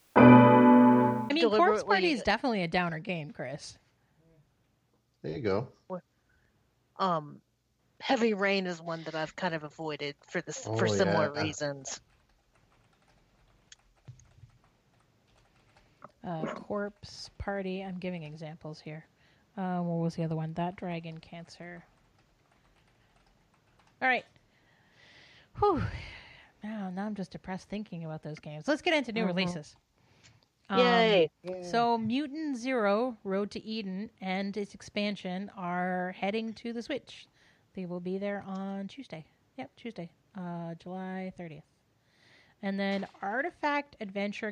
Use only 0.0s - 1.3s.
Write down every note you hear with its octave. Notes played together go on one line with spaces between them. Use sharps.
B2 A3 D4 B4 D#6 D7